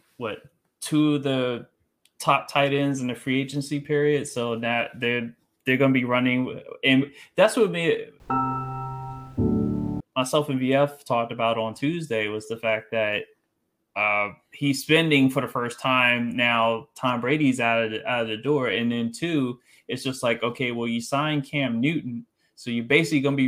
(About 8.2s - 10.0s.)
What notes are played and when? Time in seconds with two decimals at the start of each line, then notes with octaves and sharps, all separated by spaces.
8.29 C3 G5 A#5 E6
9.37 B1 A2 D3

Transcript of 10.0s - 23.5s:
myself and VF talked about on Tuesday was the fact that uh, he's spending for the first time now. Tom Brady's out of the, out of the door, and then two, it's just like okay, well, you sign Cam Newton, so you're basically going to be